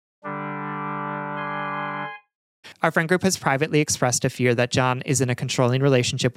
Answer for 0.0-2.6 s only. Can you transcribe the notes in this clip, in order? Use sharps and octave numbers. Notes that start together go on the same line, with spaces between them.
D3 G3 D4
G#5 C6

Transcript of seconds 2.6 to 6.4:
Our friend group has privately expressed a fear that John is in a controlling relationship